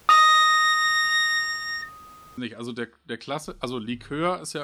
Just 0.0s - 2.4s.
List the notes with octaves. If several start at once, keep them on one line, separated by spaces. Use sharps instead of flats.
D#6 A#6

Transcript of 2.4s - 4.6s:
nicht, also der, der Klasse, also Likör ist ja